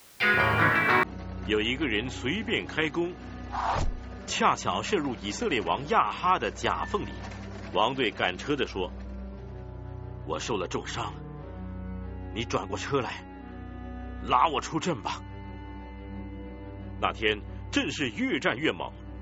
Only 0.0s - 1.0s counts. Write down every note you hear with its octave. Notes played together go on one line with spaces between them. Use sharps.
G#3 F#4 B4 F5 G5
D#2 A2 A#3 G5
D3 E3 C4 C#4
A3 E4
B2 D#3 E4 F#4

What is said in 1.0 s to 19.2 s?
有一个人随便开弓。恰巧射入以色列王亚哈的甲缝里，王对赶车的说：“我受了重伤，你转过车来，拉我出阵吧。”那天阵势越战越猛，